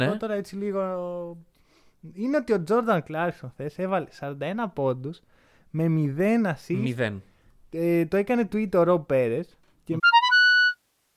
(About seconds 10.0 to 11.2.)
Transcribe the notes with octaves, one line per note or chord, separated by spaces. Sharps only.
F6
A#5
B5
F#6